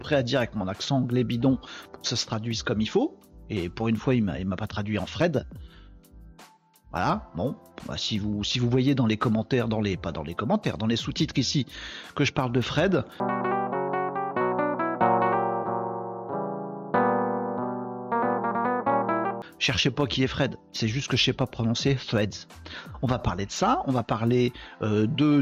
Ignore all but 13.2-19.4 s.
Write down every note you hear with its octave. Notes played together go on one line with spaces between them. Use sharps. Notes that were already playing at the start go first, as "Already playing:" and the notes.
Already playing: B2 G3
F#4
F#4
G4
C#3 F#3 F#4
F#4
G4
B2 F#3 F#4
D4
E4
A#2 F#3 F#4
F#4
G4
A#2 F#3
C#3 E3 G3
A#2 G3 B3
B2 G3
A#3
A#2 G3 B3
A#3
A#3
B3
A#2 G3 C#4
E4
G4